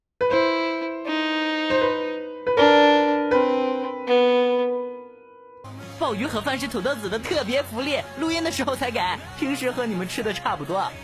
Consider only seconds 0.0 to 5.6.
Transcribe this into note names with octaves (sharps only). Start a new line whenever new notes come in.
B4
E4 C5
D#4
C5
B4
B4
D4 A#4
C4 B4
B3